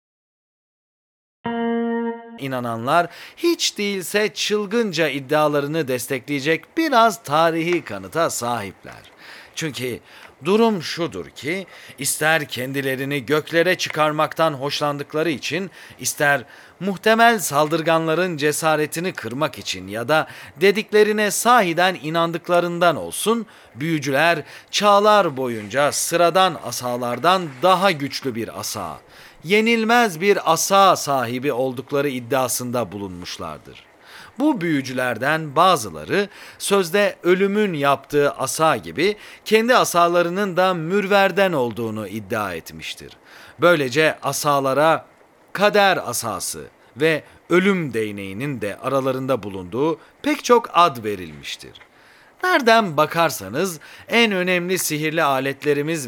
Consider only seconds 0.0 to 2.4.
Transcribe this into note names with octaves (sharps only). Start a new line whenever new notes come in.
A#3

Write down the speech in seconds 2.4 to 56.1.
inananlar hiç değilse çılgınca iddialarını destekleyecek biraz tarihi kanıta sahipler. Çünkü Durum şudur ki ister kendilerini göklere çıkarmaktan hoşlandıkları için ister muhtemel saldırganların cesaretini kırmak için ya da dediklerine sahiden inandıklarından olsun büyücüler çağlar boyunca sıradan asalardan daha güçlü bir asa, yenilmez bir asa sahibi oldukları iddiasında bulunmuşlardır. Bu büyücülerden bazıları sözde ölümün yaptığı asa gibi kendi asalarının da mürverden olduğunu iddia etmiştir. Böylece asalara kader asası ve ölüm değneğinin de aralarında bulunduğu pek çok ad verilmiştir. Nereden bakarsanız en önemli sihirli aletlerimiz